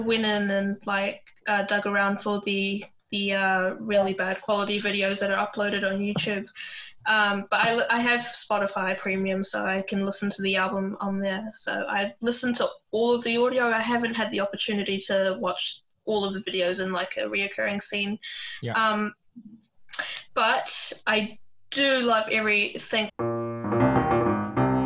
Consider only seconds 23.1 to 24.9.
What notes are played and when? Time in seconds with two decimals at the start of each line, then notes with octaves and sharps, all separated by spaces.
23.19 A#2
23.64 G#2
23.72 A#2
23.80 C2 C3
23.95 D#2 D#3
24.11 A#2
24.21 A#2
24.26 G#2
24.57 C2 C3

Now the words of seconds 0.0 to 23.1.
went in and like uh, dug around for the the uh, really bad quality videos that are uploaded on YouTube. Um, but I, I have Spotify Premium, so I can listen to the album on there. So I've listened to all of the audio. I haven't had the opportunity to watch all of the videos in like a reoccurring scene. Yeah. Um, but I do love everything